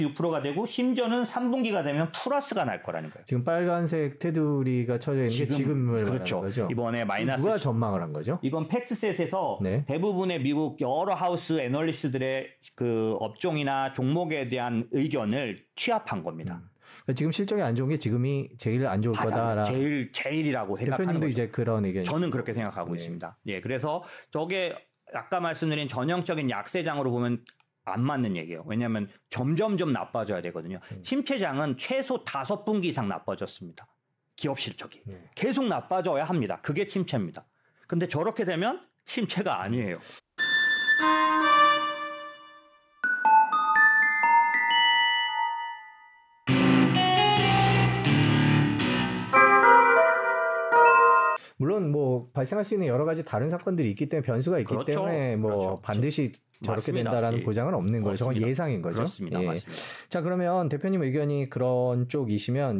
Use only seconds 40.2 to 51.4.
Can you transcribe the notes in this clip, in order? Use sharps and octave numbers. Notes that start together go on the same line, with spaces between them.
A6
D#4 C6
D5 D6
F#6
A5
D#6
A6
C7
A#5
B6
F#7
C3 F#3
F#4
G#4
B1 G4
A2 D3
B2 F#3
C4 G4 E6 D7
A#4 B4
E5
A#4 D#5
C6 E7